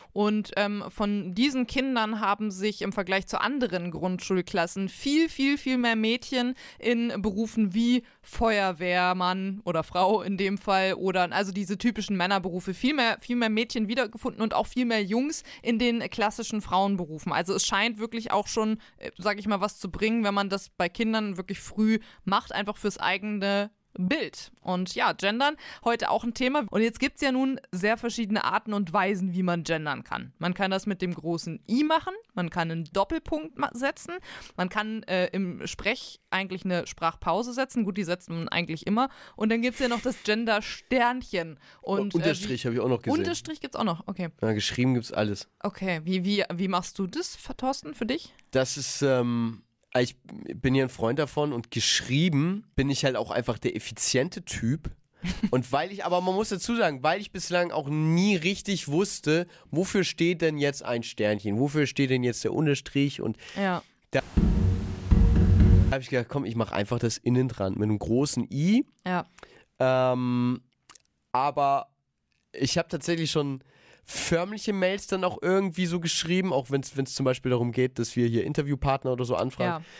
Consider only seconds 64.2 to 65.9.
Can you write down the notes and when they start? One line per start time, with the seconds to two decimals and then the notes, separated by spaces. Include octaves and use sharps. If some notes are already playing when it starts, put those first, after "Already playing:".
64.37 F#2
65.11 F#2
65.36 F#2
65.60 F#2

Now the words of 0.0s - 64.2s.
Und ähm, von diesen Kindern haben sich im Vergleich zu anderen Grundschulklassen viel, viel, viel mehr Mädchen in Berufen wie Feuerwehrmann oder Frau in dem Fall oder also diese typischen Männerberufe viel mehr, viel mehr Mädchen wiedergefunden und auch viel mehr Jungs in den klassischen Frauenberufen. Also es scheint wirklich auch schon, äh, sag ich mal, was zu bringen, wenn man das bei Kindern wirklich früh macht, einfach fürs eigene Bild. Und ja, Gendern, heute auch ein Thema. Und jetzt gibt's ja nun sehr verschiedene Arten und Weisen, wie man gendern kann. Man kann das mit dem großen I machen, man kann einen Doppelpunkt setzen, man kann äh, im Sprech eigentlich eine Sprachpause setzen. Gut, die setzt man eigentlich immer. Und dann gibt's ja noch das Gender-Sternchen. Und, äh, Unterstrich wie- habe ich auch noch gesehen. Unterstrich gibt's auch noch, okay. ja, geschrieben gibt's alles. Okay, wie, wie, wie machst du das, Thorsten, für dich? Das ist, ähm, ich bin ja ein Freund davon und geschrieben bin ich halt auch einfach der effiziente Typ. Und weil ich, aber man muss dazu sagen, weil ich bislang auch nie richtig wusste, wofür steht denn jetzt ein Sternchen, wofür steht denn jetzt der Unterstrich und Ja, da